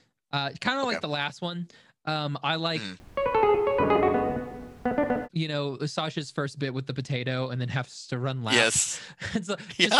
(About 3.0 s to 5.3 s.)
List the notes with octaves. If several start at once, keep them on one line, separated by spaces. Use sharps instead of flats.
C#5
B4
A4
G#4
C#5
F#2 D3 G#3 B4
G#4
F#4
B3
B3
D4
B3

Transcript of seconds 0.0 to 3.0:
Uh, kind of like the last one. Um, I like Mm.